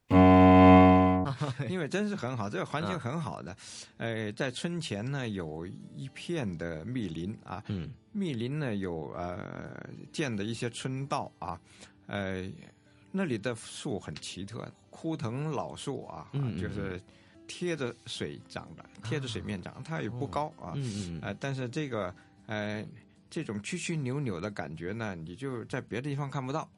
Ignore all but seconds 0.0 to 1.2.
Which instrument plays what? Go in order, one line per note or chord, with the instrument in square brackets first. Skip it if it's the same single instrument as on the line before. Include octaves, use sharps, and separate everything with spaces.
[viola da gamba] F#2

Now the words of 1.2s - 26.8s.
因为真是很好，这个环境很好的。呃，在村前呢有一片的密林啊，嗯，密林呢有呃建的一些村道啊，呃，那里的树很奇特，枯藤老树啊，嗯嗯就是贴着水长的，贴着水面长，它也不高啊，呃，但是这个呃这种曲曲扭扭的感觉呢，你就在别的地方看不到。